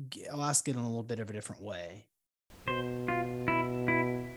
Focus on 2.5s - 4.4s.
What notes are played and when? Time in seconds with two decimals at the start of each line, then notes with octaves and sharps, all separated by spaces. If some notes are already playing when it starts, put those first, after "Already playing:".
2.68 B2 C5
3.08 F4
3.48 E4
3.88 E4